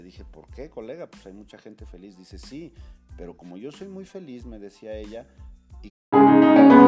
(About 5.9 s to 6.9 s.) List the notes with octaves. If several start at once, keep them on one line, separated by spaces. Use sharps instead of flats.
C#3 G#3 G#4
D#4
D#4
C#4
C#3 G#3 B3